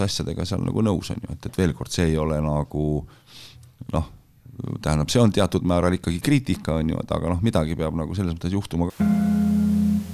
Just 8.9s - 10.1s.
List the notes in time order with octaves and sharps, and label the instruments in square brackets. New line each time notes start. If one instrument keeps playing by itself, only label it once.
[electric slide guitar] F2 G#3 F5